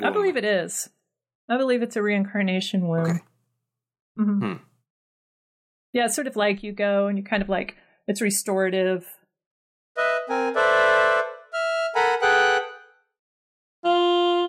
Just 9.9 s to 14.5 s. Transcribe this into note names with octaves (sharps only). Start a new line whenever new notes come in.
B4 D#5 E5
C4 A#4 G#5
A4 B4 C5 D5 E5
E5 F6
A4 A#4 F#5 G#5 A#5 B5
G#4 A4 B4 F#5 G5 F#6
F4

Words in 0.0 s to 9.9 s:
I believe it is. I believe it's a reincarnation womb. Okay. Mhm. Hmm. Yeah, it's sort of like you go and you kind of like it's restorative,